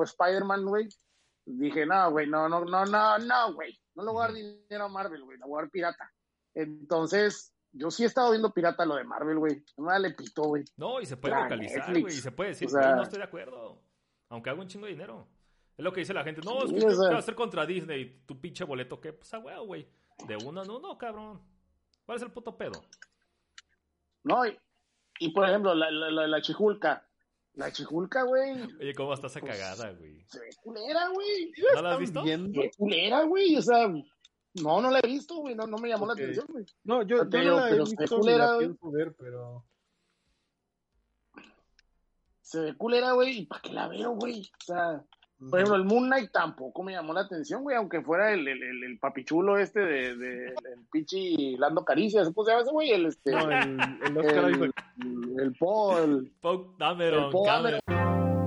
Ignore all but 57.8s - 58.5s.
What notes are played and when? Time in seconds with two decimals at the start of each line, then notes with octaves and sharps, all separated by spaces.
57.87 G2 F3 C4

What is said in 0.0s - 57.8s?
Spider-Man, güey, dije, no, güey, no, no, no, no, no, güey, no le voy a dar dinero a Marvel, güey, le voy a dar pirata. Entonces, yo sí he estado viendo pirata lo de Marvel, güey, no me da le pito, güey. No, y se puede Ah, localizar, Netflix. güey, y se puede decir, O sea- "Güey, no estoy de acuerdo. Aunque haga un chingo de dinero. Es lo que dice la gente. No, es que Sí, o ¿qué sea- va a hacer contra Disney? Tu pinche boleto, ¿qué? Pues a huevo, güey. De uno en uno, cabrón. ¿Cuál es el puto pedo? No, y, y, por ejemplo, la, la, la, la chijulca. La chijulca, güey, Oye, ¿cómo está esa Pues- cagada, güey? se ve culera, güey. ¿No la has visto? Viendo- Se ve culera, güey, o sea, no, no la he visto, güey, no, no me llamó la atención, güey. No, yo, yo digo, no la he pero se ve visto culera, la pienso ver, pero... Se ve culera, güey, ¿y para qué la veo, güey? O sea, por ejemplo, el Moon Knight tampoco me llamó la atención, güey, aunque fuera el, el, el, el papichulo este de, de el pichi Lando Caricias, ¿cómo se llama ese güey? El, este, No, el, el Oscar el, el Paul, Pau Dameron, el Paul Cameron.